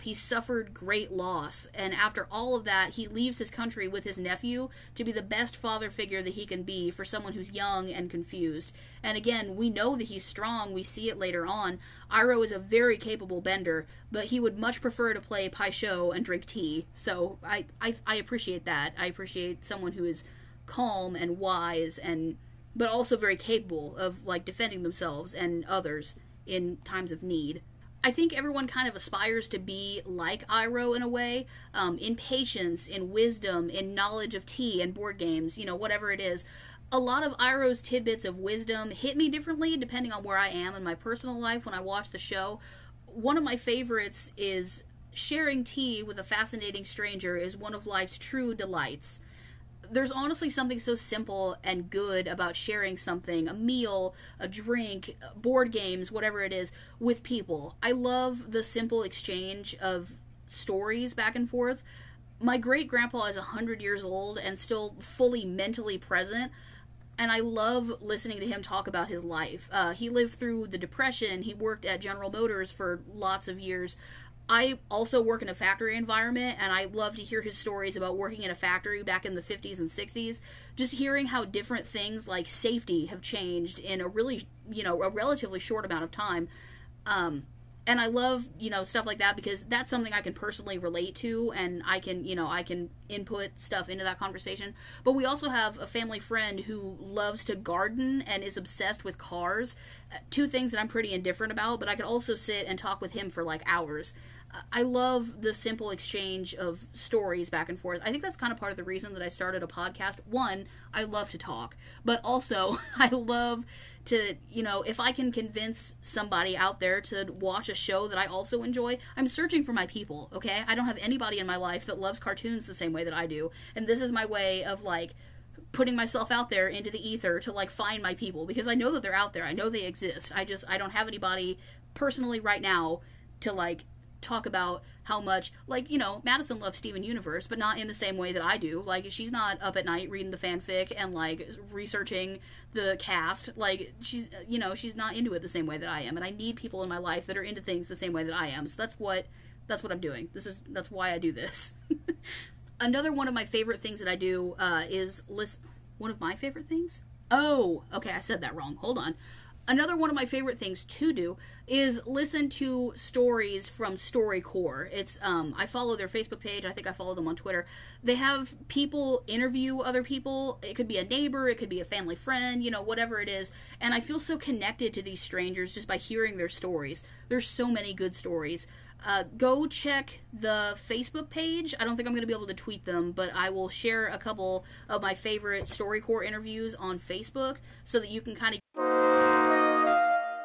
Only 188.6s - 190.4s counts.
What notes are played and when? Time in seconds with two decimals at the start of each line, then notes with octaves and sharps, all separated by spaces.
188.77 A#3 D#4 F#4 C5
189.47 D#5
189.83 F5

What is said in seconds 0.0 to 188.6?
He's suffered great loss. And after all of that, he leaves his country with his nephew to be the best father figure that he can be for someone who's young and confused. And again, we know that he's strong. We see it later on. Iroh is a very capable bender, but he would much prefer to play Pai Sho and drink tea. So I, I, I appreciate that. I appreciate someone who is calm and wise and but also very capable of like defending themselves and others in times of need. I think everyone kind of aspires to be like Iroh in a way, um, in patience, in wisdom, in knowledge of tea and board games, you know, whatever it is. A lot of Iroh's tidbits of wisdom hit me differently depending on where I am in my personal life when I watch the show. One of my favorites is sharing tea with a fascinating stranger is one of life's true delights there's honestly something so simple and good about sharing something a meal a drink board games whatever it is with people i love the simple exchange of stories back and forth my great grandpa is 100 years old and still fully mentally present and I love listening to him talk about his life. Uh, he lived through the Depression. He worked at General Motors for lots of years. I also work in a factory environment and I love to hear his stories about working in a factory back in the 50s and 60s. Just hearing how different things like safety have changed in a really, you know, a relatively short amount of time. Um, and I love, you know, stuff like that because that's something I can personally relate to and I can, you know, I can input stuff into that conversation. But we also have a family friend who loves to garden and is obsessed with cars. Uh, two things that I'm pretty indifferent about, but I could also sit and talk with him for like hours. I love the simple exchange of stories back and forth. I think that's kind of part of the reason that I started a podcast. One, I love to talk, but also I love to, you know, if I can convince somebody out there to watch a show that I also enjoy, I'm searching for my people, okay? I don't have anybody in my life that loves cartoons the same way that I do. And this is my way of like putting myself out there into the ether to like find my people because I know that they're out there. I know they exist. I just I don't have anybody personally right now to like talk about how much like you know madison loves steven universe but not in the same way that i do. Like she's not up at night reading the fanfic and like researching the cast. Like she's you know she's not into it the same way that i am and i need people in my life that are into things the same way that i am. So that's what that's what i'm doing. This is that's why i do this. Another one of my favorite things that i do uh, is list one of my favorite things? Oh okay i said that wrong. Hold on another one of my favorite things to do is listen to stories from StoryCorps. It's um, I follow their Facebook page. I think I follow them on Twitter. They have people interview other people. It could be a neighbor, it could be a family friend, you know, whatever it is. And I feel so connected to these strangers just by hearing their stories. There's so many good stories. Uh, go check the Facebook page. I don't think I'm going to be able to tweet them, but I will share a couple of my favorite StoryCorps interviews on Facebook so that you can kind of